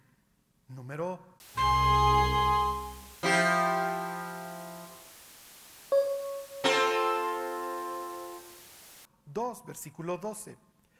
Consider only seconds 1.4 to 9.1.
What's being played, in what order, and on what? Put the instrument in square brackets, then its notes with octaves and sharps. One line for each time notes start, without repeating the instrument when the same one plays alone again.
[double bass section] C2 [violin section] G#4 [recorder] C6
[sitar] F3 E4 G4
[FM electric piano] C#5
[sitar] C4 F4 A4